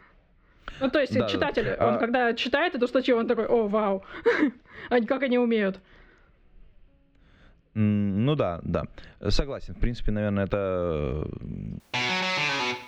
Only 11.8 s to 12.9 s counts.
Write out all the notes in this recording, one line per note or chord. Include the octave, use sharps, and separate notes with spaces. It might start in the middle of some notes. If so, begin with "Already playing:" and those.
B2
F#3
F#3
D3
C#3
B2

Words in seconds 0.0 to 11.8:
Ну, то есть Да, да. читатель, он А- когда читает эту статью, он такой, о, вау, Они- как они умеют. Ну да, да. Согласен. В принципе, наверное, это,